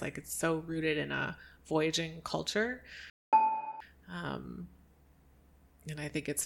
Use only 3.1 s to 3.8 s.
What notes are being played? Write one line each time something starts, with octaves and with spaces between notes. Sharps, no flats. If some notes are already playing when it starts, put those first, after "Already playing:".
A5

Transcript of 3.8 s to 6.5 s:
Um, and I think it's